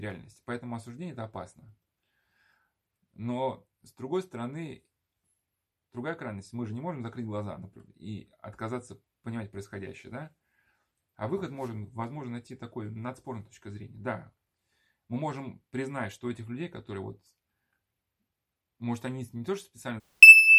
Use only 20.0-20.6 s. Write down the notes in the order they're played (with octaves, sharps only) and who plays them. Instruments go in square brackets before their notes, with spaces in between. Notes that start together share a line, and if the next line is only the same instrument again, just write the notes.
[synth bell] E7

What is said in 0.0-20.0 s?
реальность, поэтому осуждение это опасно. Но с другой стороны, другая крайность, мы же не можем закрыть глаза например, и отказаться понимать происходящее, да? А выход можем, возможно, найти такой надспорной точкой зрения. Да, мы можем признать, что этих людей, которые вот, может, они не то, что специально